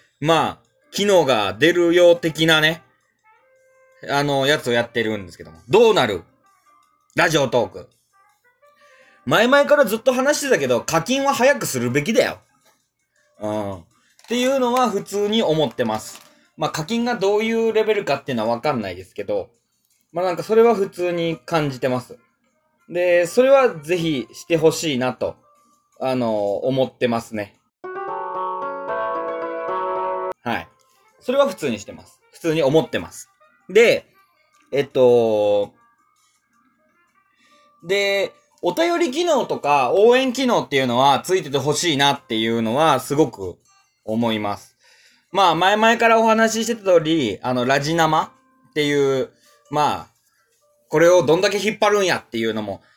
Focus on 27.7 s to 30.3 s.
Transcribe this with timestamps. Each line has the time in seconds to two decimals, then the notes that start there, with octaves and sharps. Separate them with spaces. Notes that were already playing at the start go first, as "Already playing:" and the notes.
27.84 F#4
27.95 G4
28.08 F#3 A4
28.35 F#3
28.62 C#4
28.88 A3 B4
29.15 E4
29.28 C#5
29.42 E4
29.68 F#3 E5
29.96 F#3